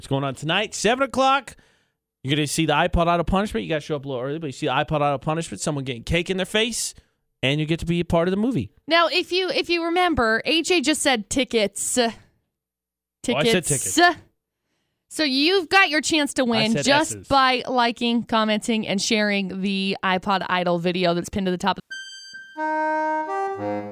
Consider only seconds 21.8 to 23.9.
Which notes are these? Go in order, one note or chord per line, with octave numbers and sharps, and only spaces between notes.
G6
D#4
G4
G#2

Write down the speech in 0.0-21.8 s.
It's going on tonight, 7 o'clock. You're going to see the iPod Idol punishment. You got to show up a little early, but you see the iPod Idol punishment, someone getting cake in their face, and you get to be a part of the movie. Now, if you if you remember, AJ just said tickets. Uh, Oh, I said Tickets. tickets. So you've got your chance to win just S's. by liking, commenting, and sharing the iPod Idol video that's pinned to the top of